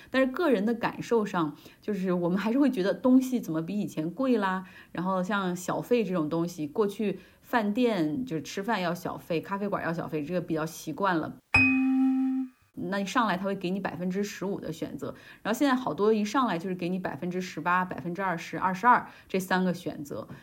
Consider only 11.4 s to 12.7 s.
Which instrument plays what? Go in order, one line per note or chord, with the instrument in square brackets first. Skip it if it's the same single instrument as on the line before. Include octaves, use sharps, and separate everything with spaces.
[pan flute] C4 [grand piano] D#7